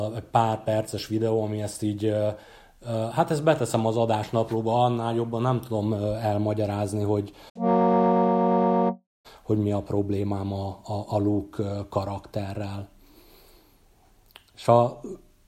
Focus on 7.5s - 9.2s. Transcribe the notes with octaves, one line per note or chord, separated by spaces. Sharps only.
F#3 A#3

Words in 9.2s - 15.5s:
hogy mi a problémám a, a, a Luke karakterrel. És a